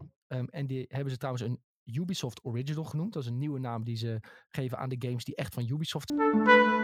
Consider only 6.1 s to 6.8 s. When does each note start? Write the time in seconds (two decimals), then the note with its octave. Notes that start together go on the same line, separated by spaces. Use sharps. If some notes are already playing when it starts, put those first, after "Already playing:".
Already playing: D4
6.19 A4
6.33 A3
6.47 B4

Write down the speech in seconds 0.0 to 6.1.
Ehm, en die hebben ze trouwens een Ubisoft Original genoemd. Dat is een nieuwe naam die ze geven aan de games die echt van Ubisoft